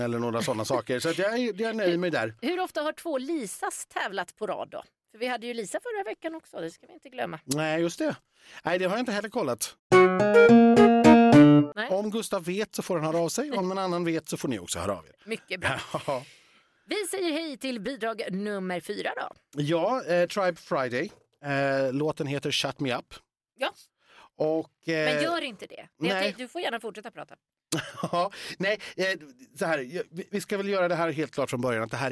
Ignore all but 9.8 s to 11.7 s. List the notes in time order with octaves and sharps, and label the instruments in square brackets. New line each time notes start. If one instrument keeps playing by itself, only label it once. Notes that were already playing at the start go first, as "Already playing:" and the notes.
[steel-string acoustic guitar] F#3 [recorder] F#4
[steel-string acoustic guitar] G#3
[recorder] A#4
[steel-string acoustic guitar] A#3
[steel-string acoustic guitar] A#3 [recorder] G#4
[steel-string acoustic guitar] A#3 [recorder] D#4
[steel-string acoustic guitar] D3 [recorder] D4